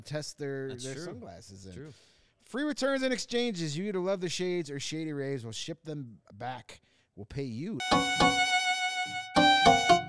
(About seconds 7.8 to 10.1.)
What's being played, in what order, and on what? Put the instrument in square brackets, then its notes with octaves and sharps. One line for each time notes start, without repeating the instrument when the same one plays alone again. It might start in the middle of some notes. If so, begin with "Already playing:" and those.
Already playing: [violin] F#5
[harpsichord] B3 C#4
B3 C#4
[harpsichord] C4 D4 [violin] G5
[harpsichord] A#3 C4 [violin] F#5
[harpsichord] F4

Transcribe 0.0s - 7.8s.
test their That's their true. sunglasses in. True. Free returns and exchanges. You either love the shades or Shady Rays will ship them back. We'll pay you